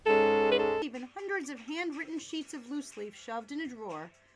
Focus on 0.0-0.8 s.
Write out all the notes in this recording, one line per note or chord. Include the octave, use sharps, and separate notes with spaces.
G#2 G#3 C#4 A4
B4
A4